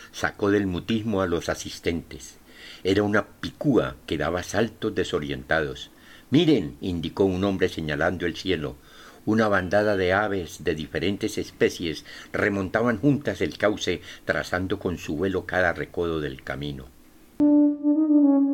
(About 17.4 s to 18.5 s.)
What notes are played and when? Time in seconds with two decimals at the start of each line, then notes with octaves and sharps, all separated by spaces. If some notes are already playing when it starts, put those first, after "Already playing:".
Already playing: D4
17.82 D4
17.95 D#4
18.09 D4
18.22 C#4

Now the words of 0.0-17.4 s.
sacó del mutismo a los asistentes. Era una picúa que daba saltos desorientados. Miren, indicó un hombre señalando el cielo. Una bandada de aves de diferentes especies remontaban juntas el cauce, trazando con su vuelo cada recodo del camino